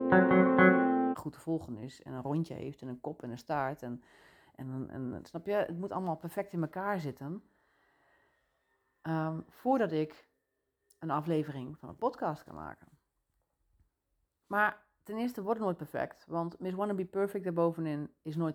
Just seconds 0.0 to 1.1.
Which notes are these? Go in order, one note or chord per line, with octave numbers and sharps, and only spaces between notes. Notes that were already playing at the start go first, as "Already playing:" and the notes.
Already playing: A#2 A3 C4 F4
F#3
F#3
F#3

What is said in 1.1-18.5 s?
goed te volgen is en een rondje heeft en een kop en een staart en, en, en snap je, het moet allemaal perfect in elkaar zitten. Ehm, voordat ik een aflevering van een podcast kan maken. Maar ten eerste wordt het nooit perfect, want Miss Wanna Be Perfect daarbovenin is nooit